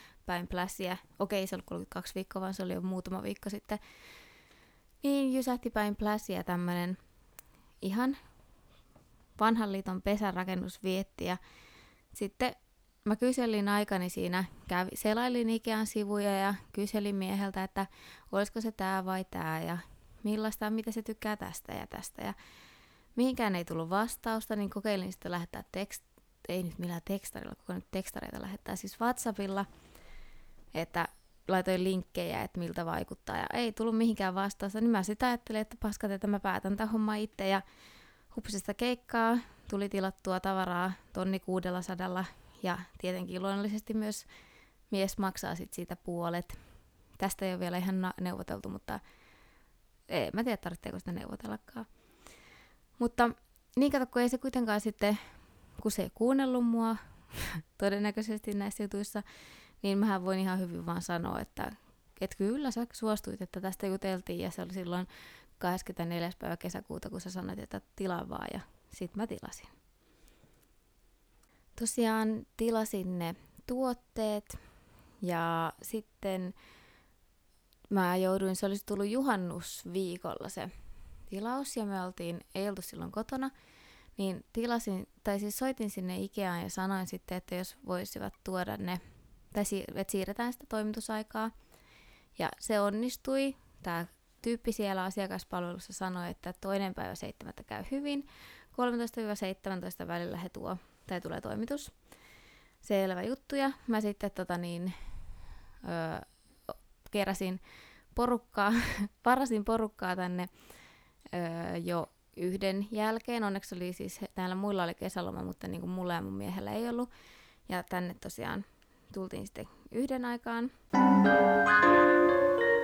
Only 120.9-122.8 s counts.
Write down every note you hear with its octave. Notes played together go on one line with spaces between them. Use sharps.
G3 C4 C#4 F#5 A5 B5
G#4 D5 F5 G6
C6 D#6 F#6 G#6 A6
D4 F4 C5 D5 C6 A6
C#5
A#4 A#6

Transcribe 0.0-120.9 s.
päin pläsiä. Okei, se oli 32 viikkoa, vaan se oli jo muutama viikko sitten. Niin jysähti päin pläsiä tämmönen ihan vanhan liiton pesärakennus vietti. Ja sitten mä kyselin aikani siinä, kävi, selailin Ikean sivuja ja kyselin mieheltä, että olisiko se tämä vai tämä ja millaista, mitä se tykkää tästä ja tästä. Ja mihinkään ei tullut vastausta, niin kokeilin sitten lähettää tekst, ei nyt millään tekstarilla, koko nyt tekstareita lähettää. Siis WhatsAppilla– että laitoin linkkejä, että miltä vaikuttaa. Ja ei tullut mihinkään vastausta, niin mä sitä ajattelin, että paskat, että mä päätän tämän homman itse. Ja hupsista keikkaa, tuli tilattua tavaraa tonni kuudella sadalla ja tietenkin luonnollisesti myös mies maksaa sit siitä puolet. Tästä ei ole vielä ihan neuvoteltu, mutta ei, mä tiedä tarvitseeko sitä neuvotellakaan. Mutta niin kato, kun ei se kuitenkaan sitten, kun se ei kuunnellut mua todennäköisesti näissä jutuissa, niin mähän voin ihan hyvin vaan sanoa, että, että kyllä sä suostuit, että tästä juteltiin ja se oli silloin 24. päivä kesäkuuta, kun sä sanoit, että tilaa vaan ja sit mä tilasin. Tosiaan tilasin ne tuotteet ja sitten mä jouduin, se olisi tullut juhannusviikolla se tilaus ja me oltiin, ei oltu silloin kotona, niin tilasin, tai siis soitin sinne Ikeaan ja sanoin sitten, että jos voisivat tuoda ne, tai että siirretään sitä toimitusaikaa. Ja se onnistui. Tämä tyyppi siellä asiakaspalvelussa sanoi, että toinen päivä seitsemättä käy hyvin. 13-17 välillä he tuo, tai tulee toimitus. Selvä juttu. Ja mä sitten tota niin, öö, keräsin porukkaa, parasin porukkaa tänne öö, jo yhden jälkeen. Onneksi oli siis, täällä muilla oli kesäloma, mutta niin kuin mulla ja mun miehellä ei ollut. Ja tänne tosiaan tultiin sitten yhden aikaan.